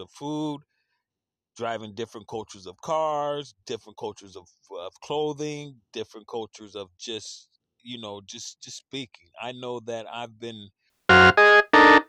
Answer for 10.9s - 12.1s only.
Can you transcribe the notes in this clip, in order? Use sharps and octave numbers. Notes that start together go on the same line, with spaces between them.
F#2 F#4 C5 F5 F6
G#4 D#5
D4 D#4 A4 A#4